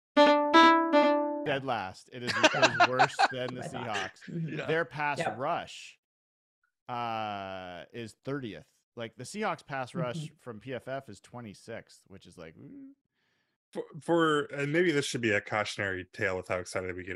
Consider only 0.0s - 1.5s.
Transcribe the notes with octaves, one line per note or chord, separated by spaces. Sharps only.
D4
E4
D4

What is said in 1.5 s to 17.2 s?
dead last. It is, it is worse than the Seahawks. Mhm. Yeah. Their pass Yep. rush uh, is 30th. Like the Seahawks pass rush Mm-hmm. from PFF is 26th, which is like, ooh. for, for and maybe this should be a cautionary tale with how excited we get